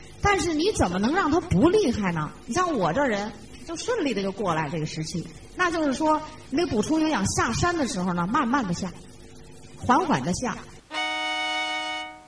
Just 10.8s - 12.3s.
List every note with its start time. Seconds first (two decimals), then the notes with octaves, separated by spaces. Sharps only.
10.91 D#4 F#5